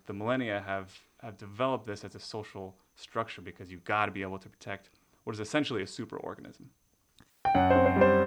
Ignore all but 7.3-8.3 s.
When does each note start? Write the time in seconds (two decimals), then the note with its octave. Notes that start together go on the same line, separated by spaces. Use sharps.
7.45 G5
7.55 F#2 F#5
7.70 C5
7.76 C4
7.86 C5
7.96 G3 C5